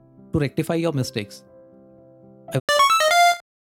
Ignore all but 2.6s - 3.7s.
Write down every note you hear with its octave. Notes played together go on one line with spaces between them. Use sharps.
D5
C#6
E6
D#5
F5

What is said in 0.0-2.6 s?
to rectify your mistakes I